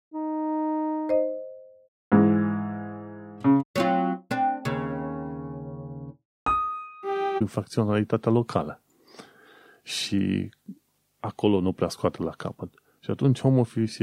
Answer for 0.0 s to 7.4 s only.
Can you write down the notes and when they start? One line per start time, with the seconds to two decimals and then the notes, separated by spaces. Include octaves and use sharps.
0.14 D#4
1.09 C5 D#5
2.12 G#2 E3 G#3
3.44 C#3
3.76 F#3 C4 F4
4.31 C4 D4
4.65 D#2 C#3
6.46 D#6
7.04 G4 G5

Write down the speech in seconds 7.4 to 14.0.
infracționalitatea locală. Și acolo nu prea scoate la capăt. Și atunci Home Office